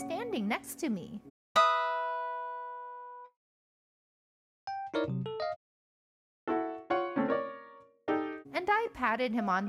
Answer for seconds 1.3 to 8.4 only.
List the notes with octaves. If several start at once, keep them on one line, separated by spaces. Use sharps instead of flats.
B4 E5 D#6
G5
D#4 E4 A#4 C#5 D5
C3 F#3
A4
D#5 F5
E4 F#4 A4
F4 C#5 F#5
A3 C4 C#4
A#4 C#5 D5
D#4 G4 A4 D5